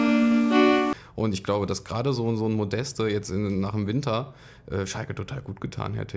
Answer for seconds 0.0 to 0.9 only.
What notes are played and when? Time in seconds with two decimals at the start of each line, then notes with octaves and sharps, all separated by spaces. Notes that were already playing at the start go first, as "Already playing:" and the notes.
Already playing: A#3 D4
0.51 D4 F#4